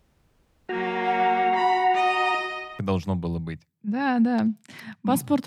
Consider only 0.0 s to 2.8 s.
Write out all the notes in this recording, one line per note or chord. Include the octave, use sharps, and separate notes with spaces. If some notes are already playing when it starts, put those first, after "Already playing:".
F#3 A#3 F#4 A#5
F#5
B5
D#5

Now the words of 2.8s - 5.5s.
и должно было быть. Да, да. Паспорт